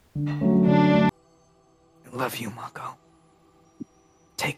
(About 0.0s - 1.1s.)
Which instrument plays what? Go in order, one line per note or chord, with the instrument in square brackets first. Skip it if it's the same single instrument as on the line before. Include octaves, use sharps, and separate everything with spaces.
[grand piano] D3
F#3 A3 C#4
[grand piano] D3 [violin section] D4
[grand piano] F#3 A3